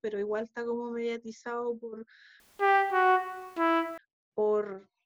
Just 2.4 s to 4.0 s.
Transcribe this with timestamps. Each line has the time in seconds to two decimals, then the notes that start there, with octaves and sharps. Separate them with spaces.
2.61 G4
2.93 F#4
3.58 E4